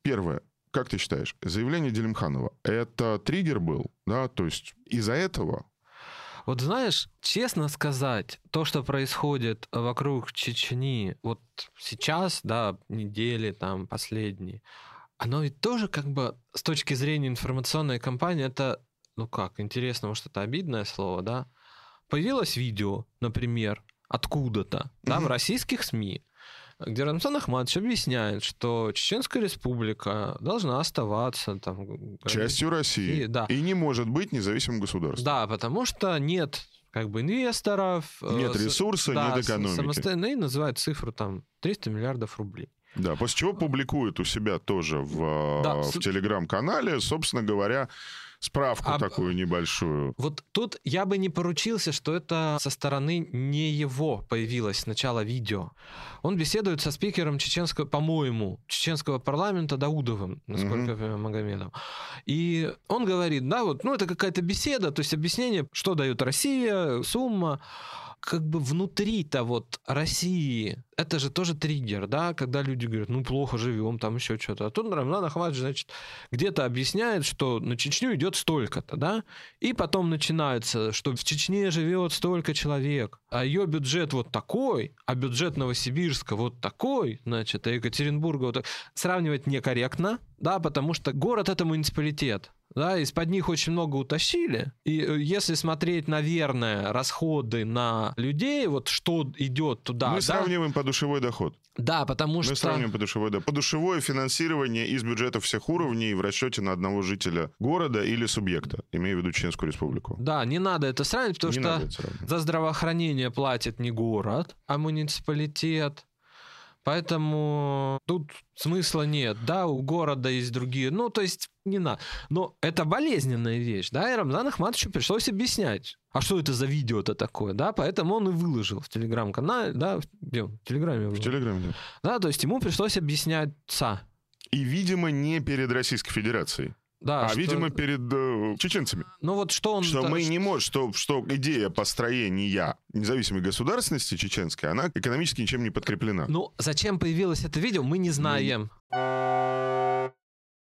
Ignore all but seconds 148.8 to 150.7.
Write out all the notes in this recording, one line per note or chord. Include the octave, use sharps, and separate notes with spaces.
C3 F#5